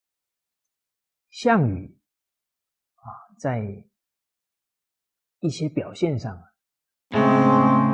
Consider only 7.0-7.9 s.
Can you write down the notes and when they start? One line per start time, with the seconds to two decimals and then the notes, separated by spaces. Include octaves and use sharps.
7.14 A2 C#3 G#3 C4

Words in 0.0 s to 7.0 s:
项羽啊，在。一些表现上啊，